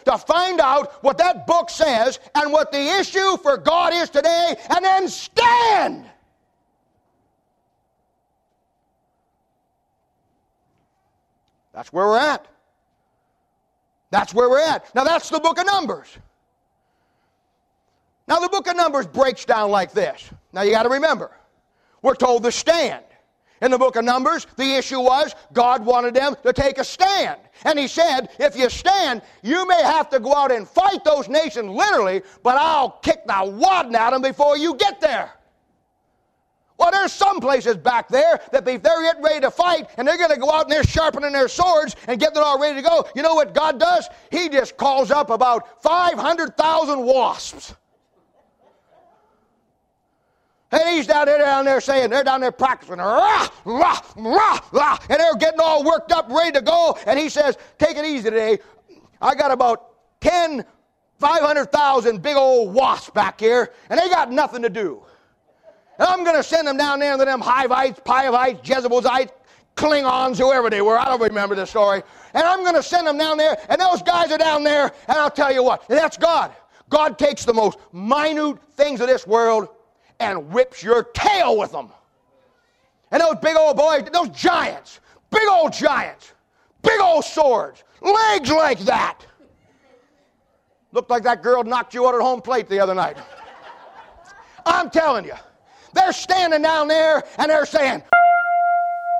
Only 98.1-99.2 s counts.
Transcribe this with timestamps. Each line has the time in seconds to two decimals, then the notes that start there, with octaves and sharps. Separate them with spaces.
98.13 F5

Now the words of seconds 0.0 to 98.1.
to find out what that book says and what the issue for God is today and then stand. That's where we're at. That's where we're at. Now, that's the book of Numbers. Now, the book of Numbers breaks down like this. Now, you got to remember, we're told to stand. In the book of Numbers, the issue was God wanted them to take a stand. And He said, if you stand, you may have to go out and fight those nations literally, but I'll kick the wadding at them before you get there. Well, there's some places back there that if they're getting ready to fight and they're going to go out and they're sharpening their swords and getting it all ready to go, you know what God does? He just calls up about 500,000 wasps. And he's down there, down there saying, they're down there practicing, rah, rah, rah, rah, and they're getting all worked up, ready to go. And he says, take it easy today. I got about 10, 500,000 big old wasps back here, and they got nothing to do. And I'm going to send them down there into them Hivites, Pivites, Jezebelites, Klingons, whoever they were. I don't remember the story. And I'm going to send them down there, and those guys are down there, and I'll tell you what, that's God. God takes the most minute things of this world and whips your tail with them. And those big old boys, those giants, big old giants, big old swords, legs like that. Looked like that girl knocked you out at home plate the other night. I'm telling you. They're standing down there and they're saying,